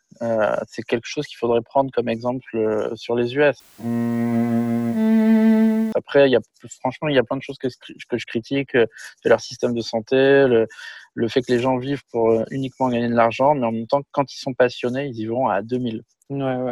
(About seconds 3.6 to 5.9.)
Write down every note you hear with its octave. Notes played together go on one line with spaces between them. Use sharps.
A#2
A3